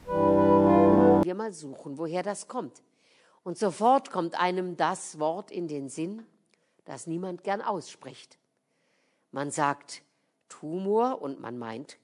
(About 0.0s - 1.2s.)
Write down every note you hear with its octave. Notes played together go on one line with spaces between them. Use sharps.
G2 E3 G3 B4
B4
F4
A3
B3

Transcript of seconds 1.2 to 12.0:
wir mal suchen, woher das kommt. Und sofort kommt einem das Wort in den Sinn, das niemand gern ausspricht. Man sagt Tumor und man meint